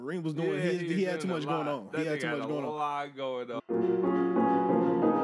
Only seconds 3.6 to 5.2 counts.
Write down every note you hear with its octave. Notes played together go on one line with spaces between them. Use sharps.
A#2 F#3 A#3 F4
F#3 C#4 F4 G#4
A#2 F#3 C#4 G#4 B4
C#3 F3 A#3
A#3 D#4 G#4 B4